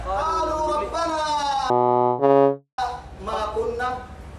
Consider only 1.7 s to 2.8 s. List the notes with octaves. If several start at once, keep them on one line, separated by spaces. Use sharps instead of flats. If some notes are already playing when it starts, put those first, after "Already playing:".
Already playing: B2
C#3